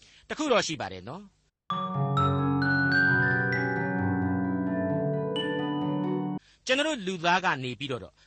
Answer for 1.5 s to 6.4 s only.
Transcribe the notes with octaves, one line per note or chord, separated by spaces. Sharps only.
F#3 D6
C#3
F#2 E6
C#4
C#4 F#6
F#3
G6
B2
A6
G4
C#4 B6
F#3
G2
G2
E4
A3
D3
B4
D4 F#7
B3
F#3
F#4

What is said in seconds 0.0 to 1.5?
တခုတော့ရှိပါတယ်နော်